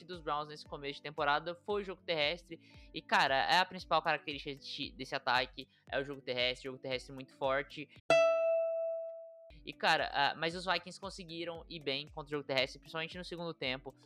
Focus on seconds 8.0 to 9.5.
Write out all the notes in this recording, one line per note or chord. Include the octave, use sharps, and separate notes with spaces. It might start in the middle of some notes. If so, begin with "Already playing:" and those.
E5